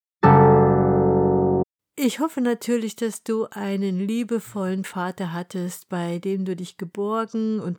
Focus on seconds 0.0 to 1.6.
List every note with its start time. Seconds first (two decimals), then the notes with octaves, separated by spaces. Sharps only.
0.23 F#1 G3 A4 A5 A6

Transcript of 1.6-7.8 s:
Ich hoffe natürlich, dass du einen liebevollen Vater hattest, bei dem du dich geborgen und